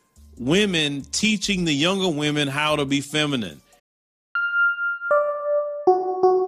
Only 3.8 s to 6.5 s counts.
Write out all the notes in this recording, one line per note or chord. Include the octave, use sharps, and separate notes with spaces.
F6
D5
F#4
F#4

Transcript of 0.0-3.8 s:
women teaching the younger women how to be feminine,